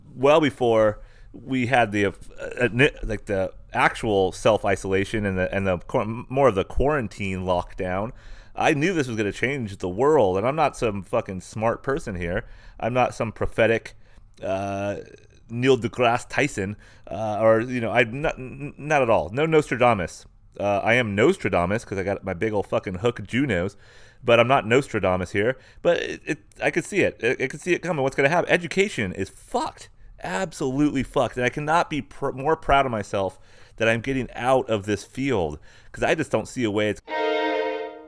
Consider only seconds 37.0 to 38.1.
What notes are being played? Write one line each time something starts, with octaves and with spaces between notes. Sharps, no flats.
D#4 A4 A#4 C5 D#5 F5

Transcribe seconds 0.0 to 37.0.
well before we had the uh, uh like the actual self isolation and the and the more of the quarantine lockdown. I knew this was going to change the world, and I'm not some fucking smart person here. I'm not some prophetic uh, Neil deGrasse Tyson, uh, or you know, I'm not not at all. No Nostradamus. Uh, I am Nostradamus because I got my big old fucking hook Junos but I'm not Nostradamus here. But it, it I could see it. I, I could see it coming. What's going to happen? Education is fucked. Absolutely fucked. And I cannot be pr- more proud of myself that I'm getting out of this field because I just don't see a way it's